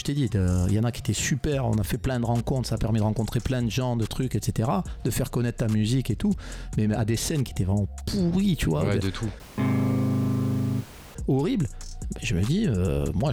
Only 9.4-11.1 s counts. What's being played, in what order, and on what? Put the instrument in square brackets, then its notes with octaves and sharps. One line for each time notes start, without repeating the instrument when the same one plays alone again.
[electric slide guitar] G#2 C3